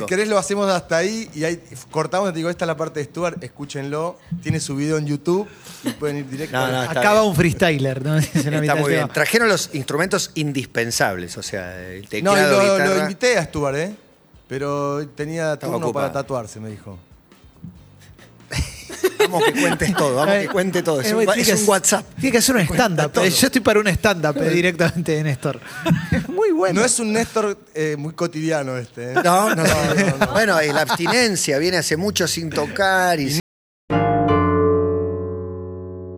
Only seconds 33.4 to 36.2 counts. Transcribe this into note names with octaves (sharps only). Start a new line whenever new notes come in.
G#1 F3 D4 F5 G#5 F#6
F#2 A4 C6 D6 F#6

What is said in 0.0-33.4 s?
si querés lo hacemos hasta ahí y ahí cortamos, te digo, esta es la parte de Stuart, escúchenlo, tiene su video en YouTube y pueden ir directo. No, no, Acaba bien. un freestyler, ¿no? Es Está muy bien. Trajeron los instrumentos indispensables, o sea, el No, y teclado, lo, lo guitarra. invité a Stuart, ¿eh? Pero tenía Estaba turno para tatuarse, me dijo. Vamos que cuentes todo, vamos que cuente todo. Es Eh, un, es WhatsApp. Tiene que hacer un stand-up. Eh, Yo estoy para un stand-up eh, directamente de Néstor. Muy bueno. No es un Néstor eh, muy cotidiano este, ¿eh? No, no, no, Bueno, y la abstinencia viene hace mucho sin tocar y, Y sin-